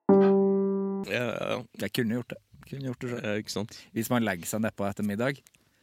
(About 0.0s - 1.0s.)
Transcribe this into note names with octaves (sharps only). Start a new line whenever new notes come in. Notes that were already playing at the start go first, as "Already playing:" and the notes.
G3